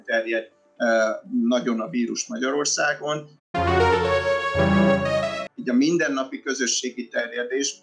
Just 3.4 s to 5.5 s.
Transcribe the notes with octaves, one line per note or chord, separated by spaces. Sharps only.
F2 C#3 F3 F4
F#4
A#4
A4
C#5
F2 C#3 E3 G3
D#5
E5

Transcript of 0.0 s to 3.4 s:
terjed nagyon a vírus Magyarországon,